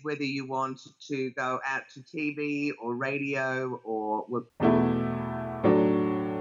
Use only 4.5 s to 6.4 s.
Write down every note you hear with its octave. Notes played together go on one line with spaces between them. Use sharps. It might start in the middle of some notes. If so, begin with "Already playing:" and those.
E2 B2 A3 E4
A2 F#3 D4